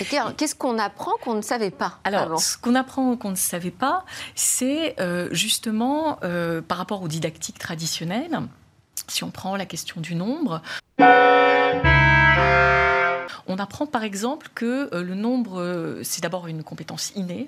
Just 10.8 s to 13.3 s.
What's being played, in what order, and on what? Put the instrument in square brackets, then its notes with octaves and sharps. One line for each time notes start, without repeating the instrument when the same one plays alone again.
[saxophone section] C#3 C4 [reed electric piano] C#4 B4 F#5
[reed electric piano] C#2 [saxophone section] D#4 E4
[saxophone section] C3 F3